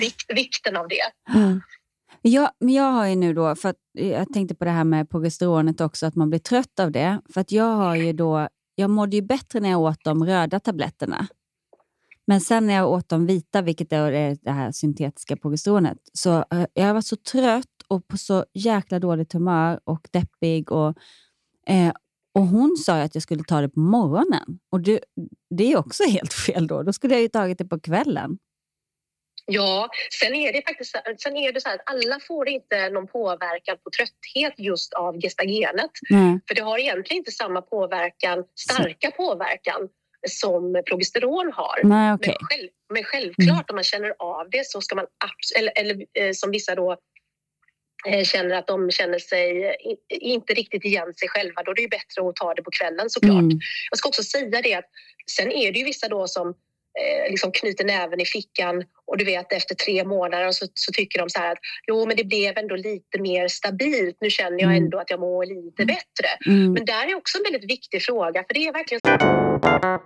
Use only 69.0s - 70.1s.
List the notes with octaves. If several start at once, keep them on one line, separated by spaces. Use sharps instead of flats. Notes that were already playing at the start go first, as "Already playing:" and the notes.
C2 G2 D4 B4 G5
G1 D2 G#2 F#5
E2 D3 F5
F#3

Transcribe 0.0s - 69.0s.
vik, vikten av det. Jag, men jag har ju nu då, för att jag tänkte på det här med progesteronet också, att man blir trött av det. För att jag har ju då, jag mådde ju bättre när jag åt de röda tabletterna. Men sen när jag åt de vita, vilket är det här syntetiska progesteronet, så eh, jag var så trött och på så jäkla dåligt humör och deppig. Och, eh, och hon sa ju att jag skulle ta det på morgonen. Och det, det är också helt fel då. Då skulle jag ju tagit det på kvällen. Ja, sen är det faktiskt sen är det så här att alla får inte någon påverkan på trötthet just av gestagenet. Nej. För det har egentligen inte samma påverkan, starka påverkan som progesteron har. Nej, okej. men, själv, men självklart om man känner av det så ska man eller, eller eh, som vissa då eh, känner att de känner sig inte riktigt igen sig själva, då är det ju bättre att ta det på kvällen såklart. Mm. Jag ska också säga det att sen är det ju vissa då som eh, liksom knyter näven i fickan och du vet efter tre månader så, så tycker de så här att jo men det blev ändå lite mer stabilt. Nu känner jag ändå att jag mår lite bättre. Mm. Men där är också en väldigt viktig fråga för det är verkligen